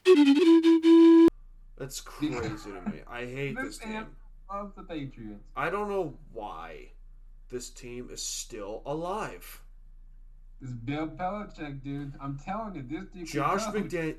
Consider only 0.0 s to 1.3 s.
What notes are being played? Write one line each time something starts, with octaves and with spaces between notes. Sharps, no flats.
F#4
D4
C#4
D4
F#4
E4
E4
E4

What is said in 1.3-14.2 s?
It's crazy to me. I hate this This team. loves the Patriots. I don't know why this team is still alive. This Bill Belichick dude. I'm telling you, this dude. Josh. McDaniel.